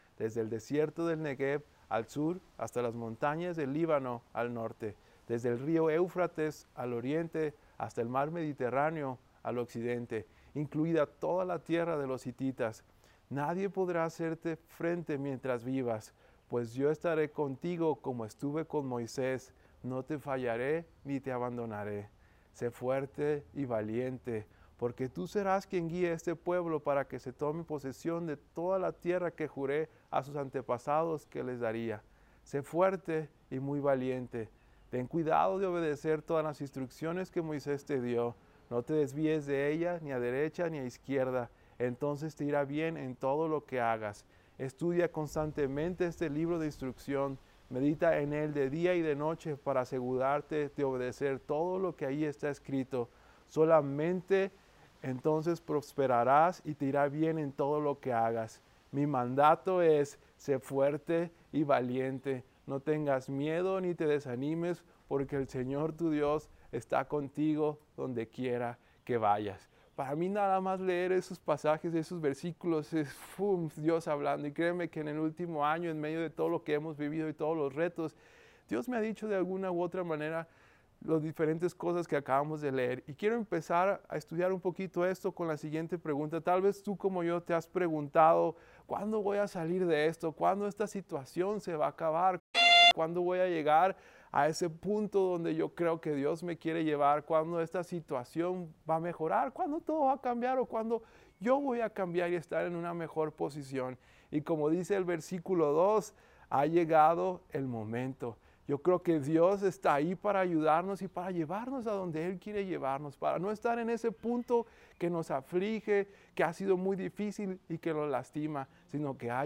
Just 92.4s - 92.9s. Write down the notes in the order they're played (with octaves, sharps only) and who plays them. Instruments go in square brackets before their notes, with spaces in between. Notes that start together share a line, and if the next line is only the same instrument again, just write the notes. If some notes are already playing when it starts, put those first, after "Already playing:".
[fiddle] F5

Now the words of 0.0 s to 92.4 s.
desde el desierto del Negev al sur hasta las montañas del Líbano al norte, desde el río Éufrates al oriente hasta el mar Mediterráneo al occidente, incluida toda la tierra de los hititas. Nadie podrá hacerte frente mientras vivas, pues yo estaré contigo como estuve con Moisés, no te fallaré ni te abandonaré. Sé fuerte y valiente, porque tú serás quien guíe a este pueblo para que se tome posesión de toda la tierra que juré a sus antepasados que les daría. Sé fuerte y muy valiente. Ten cuidado de obedecer todas las instrucciones que Moisés te dio. No te desvíes de ella ni a derecha ni a izquierda. Entonces te irá bien en todo lo que hagas Estudia constantemente este libro de instrucción, medita en él de día y de noche para asegurarte de obedecer todo lo que ahí está escrito. Solamente entonces prosperarás y te irá bien en todo lo que hagas. Mi mandato es, sé fuerte y valiente, no tengas miedo ni te desanimes, porque el Señor tu Dios está contigo donde quiera que vayas. Para mí nada más leer esos pasajes, esos versículos, es Dios hablando. Y créeme que en el último año, en medio de todo lo que hemos vivido y todos los retos, Dios me ha dicho de alguna u otra manera las diferentes cosas que acabamos de leer. Y quiero empezar a estudiar un poquito esto con la siguiente pregunta. Tal vez tú como yo te has preguntado, ¿cuándo voy a salir de esto? ¿Cuándo esta situación se va a acabar?